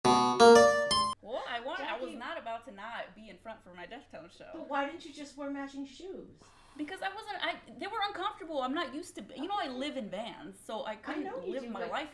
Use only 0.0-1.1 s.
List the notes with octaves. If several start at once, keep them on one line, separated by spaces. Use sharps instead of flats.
B2
A#3
D5
C6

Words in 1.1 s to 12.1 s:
Well, I want. I was not about to not be in front for my Deftones show But why didn't you just wear matching shoes? because I wasn't. I they were uncomfortable. I'm not used to. You know, I live in vans, so I I couldn't know you live my life